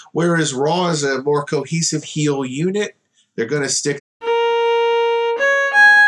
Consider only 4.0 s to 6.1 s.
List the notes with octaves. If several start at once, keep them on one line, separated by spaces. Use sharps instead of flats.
A#4
C#5
G#5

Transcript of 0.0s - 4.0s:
Whereas Raw is a more cohesive heel unit. They're going to stick